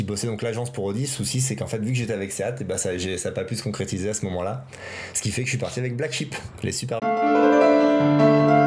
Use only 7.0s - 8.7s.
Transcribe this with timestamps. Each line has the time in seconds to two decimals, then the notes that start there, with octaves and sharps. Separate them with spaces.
7.02 A3 F5
7.17 F5
7.22 D4 A4
7.35 B4
7.41 D4 C5
7.52 D5
7.60 D4 E5
7.80 D4
8.00 D3
8.19 A3 E5
8.39 A3
8.48 F5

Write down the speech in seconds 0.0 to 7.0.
bossait donc l'agence pour Audi. Le souci, c'est qu'en fait, vu que j'étais avec Seat, et eh ben ça, n'a pas pu se concrétiser à ce moment-là. Ce qui fait que je suis parti avec Black Sheep, les super